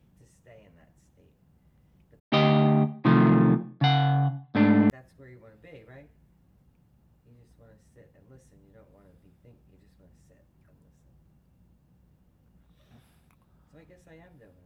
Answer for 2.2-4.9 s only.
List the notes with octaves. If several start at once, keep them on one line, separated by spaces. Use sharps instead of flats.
D2 G4 D#5
C3 D#3 F3 F#3 A3
C#3 F#5
G#2 A3 D4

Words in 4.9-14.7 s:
that's where you want to be, right? You just want to sit and listen. You don't want to be thinking. You just want to sit and listen. So I guess I am doing